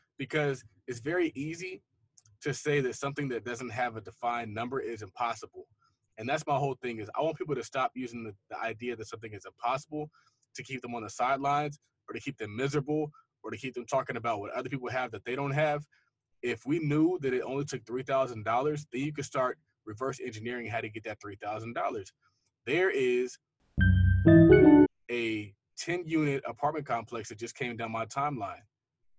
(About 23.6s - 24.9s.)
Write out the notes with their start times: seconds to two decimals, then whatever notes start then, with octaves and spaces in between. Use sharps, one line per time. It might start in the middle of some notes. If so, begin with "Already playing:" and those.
23.78 C2 F#2 G6
24.25 G#2 E3 E4 D#5 A6
24.49 C#2 F#4 G#4 F#6 C#7
24.62 D4 D#4 F#4 A5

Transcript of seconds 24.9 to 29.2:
a 10 unit apartment complex that just came down my timeline